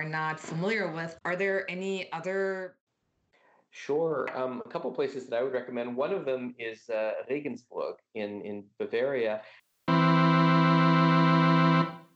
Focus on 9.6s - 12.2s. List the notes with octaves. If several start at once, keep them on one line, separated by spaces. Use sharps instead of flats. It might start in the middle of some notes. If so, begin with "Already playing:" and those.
E3 C4